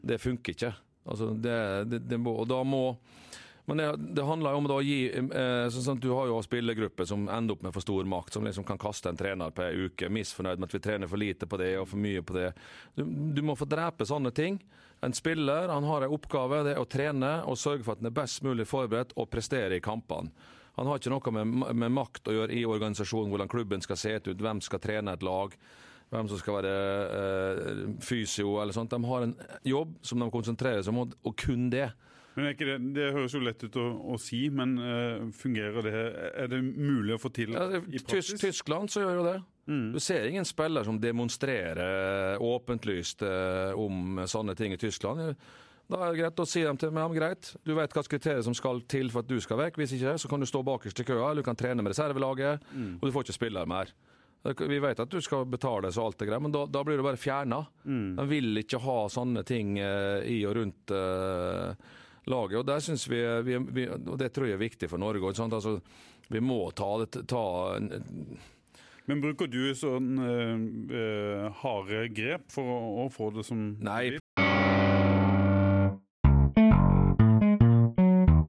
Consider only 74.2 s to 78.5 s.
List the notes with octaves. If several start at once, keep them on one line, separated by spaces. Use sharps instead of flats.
G2 C#4
C#2
A3
F#1
A2
G#3
A#2
F#3
D#2